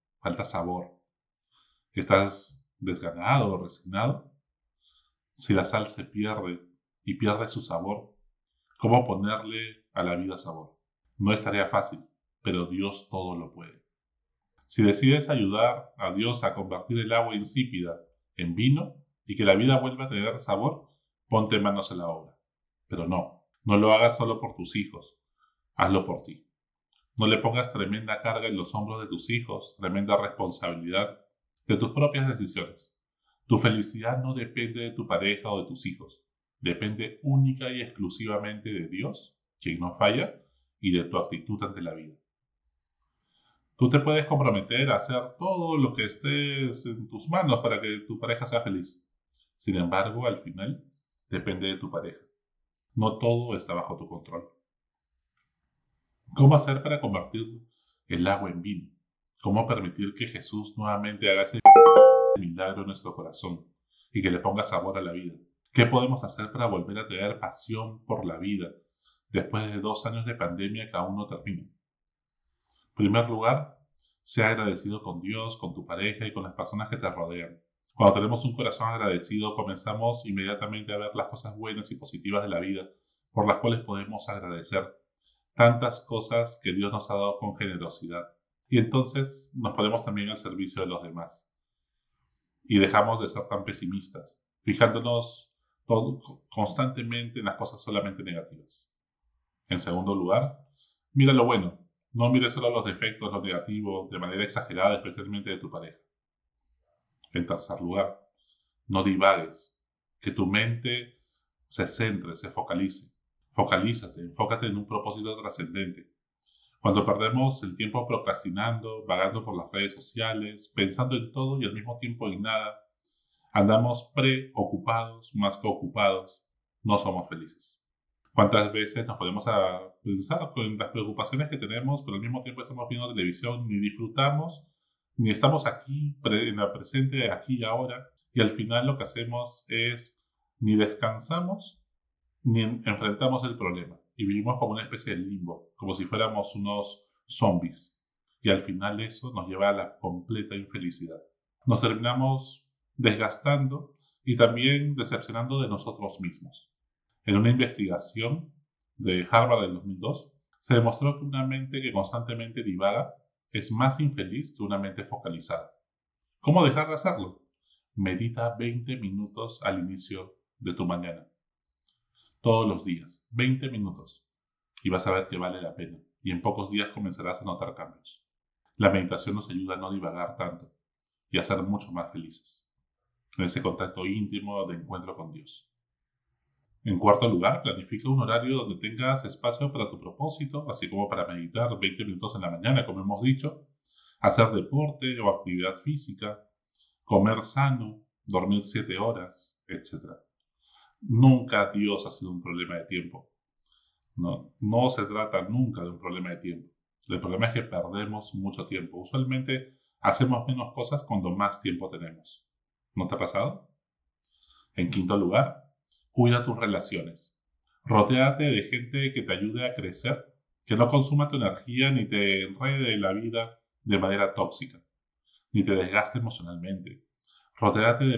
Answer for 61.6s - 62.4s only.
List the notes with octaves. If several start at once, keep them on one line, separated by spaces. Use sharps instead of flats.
G5
A#4
C#6
C5